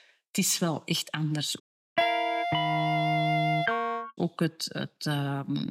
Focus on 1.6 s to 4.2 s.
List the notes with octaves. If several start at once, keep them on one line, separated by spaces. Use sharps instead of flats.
E4 A#4 F5
D#3 B5
A#3 C#6 F6 G6